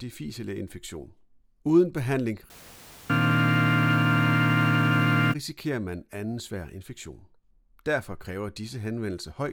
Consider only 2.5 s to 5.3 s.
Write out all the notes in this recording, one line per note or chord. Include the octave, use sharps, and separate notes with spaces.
A#2 D#3 C4 D4 F5 F6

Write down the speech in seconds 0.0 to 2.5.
difficile infektion. Uden behandling